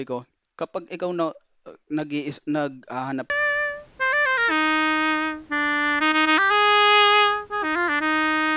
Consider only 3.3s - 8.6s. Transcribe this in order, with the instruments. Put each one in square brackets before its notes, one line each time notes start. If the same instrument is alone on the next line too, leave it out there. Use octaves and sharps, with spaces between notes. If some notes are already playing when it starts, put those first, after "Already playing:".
Already playing: [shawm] D5
C5
D5
C5
A#4
D#4
D4
D#4
D#4
D#4
G4
G#4
G#4
D#4
F4
D4
D#4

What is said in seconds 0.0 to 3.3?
ko, kapag ikaw na nag naghahanap